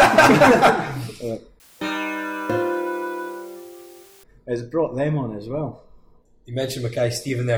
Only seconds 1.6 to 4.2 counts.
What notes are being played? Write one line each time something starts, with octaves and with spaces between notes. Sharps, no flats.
G3 D#4 B4
F4 C5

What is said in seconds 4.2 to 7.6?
it's brought them on as well. You mentioned Mackay Steven there.